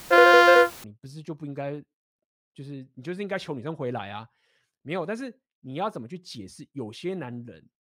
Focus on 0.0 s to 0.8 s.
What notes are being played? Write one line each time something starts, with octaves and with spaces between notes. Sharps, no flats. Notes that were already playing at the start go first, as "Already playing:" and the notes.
F4 C5
B4
C5
B4
C5
B4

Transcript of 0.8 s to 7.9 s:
你不是就不应该？就是你就是应该求女生回来啊，没有，但是你要怎么去解释？有些男人